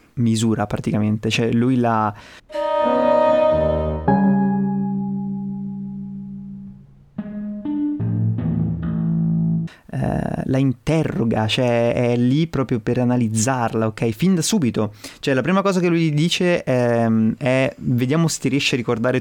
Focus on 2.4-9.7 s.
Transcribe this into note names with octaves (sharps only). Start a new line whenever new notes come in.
D#4 D5
B3 C#4
D#2
C#3 G3 G#5
G#3
D4
A2 F3
D#2 A2 E3 B3
A1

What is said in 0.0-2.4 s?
misura praticamente, cioè lui la